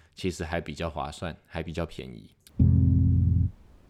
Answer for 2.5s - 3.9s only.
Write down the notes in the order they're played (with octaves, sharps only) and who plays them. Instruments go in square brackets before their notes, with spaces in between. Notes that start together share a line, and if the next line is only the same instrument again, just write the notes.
[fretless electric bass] A1 F2 C3 G#3